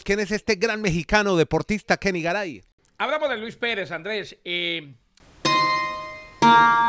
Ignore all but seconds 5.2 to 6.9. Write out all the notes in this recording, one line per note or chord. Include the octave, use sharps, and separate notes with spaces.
D#5 C6
A#3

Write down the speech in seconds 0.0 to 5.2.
¿Quién es este gran mexicano deportista Kenny Garay? Hablamos de Luis Pérez, Andrés. Eh,